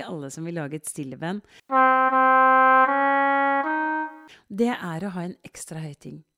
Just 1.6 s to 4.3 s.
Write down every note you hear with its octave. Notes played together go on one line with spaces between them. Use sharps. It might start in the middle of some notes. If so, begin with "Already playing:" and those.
C4
C4
C#4
D#4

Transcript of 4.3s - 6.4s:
Det er å ha en ekstra høy ting.